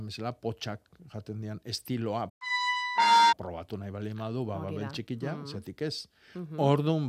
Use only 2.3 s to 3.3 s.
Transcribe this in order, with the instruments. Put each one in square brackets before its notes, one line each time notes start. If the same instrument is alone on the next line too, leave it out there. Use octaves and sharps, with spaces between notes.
[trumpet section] B5
[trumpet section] G#3 D#4 F5 [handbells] A#5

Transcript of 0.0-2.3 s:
bezala, potxak jaten dian estiloa,